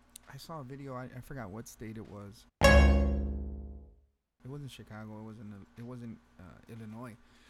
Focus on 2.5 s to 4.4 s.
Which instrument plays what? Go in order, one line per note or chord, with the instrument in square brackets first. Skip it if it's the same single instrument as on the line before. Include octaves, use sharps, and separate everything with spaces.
[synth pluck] G#1 C#2 C#5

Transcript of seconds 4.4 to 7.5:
It wasn't Chicago. It wasn't. It wasn't uh, Illinois,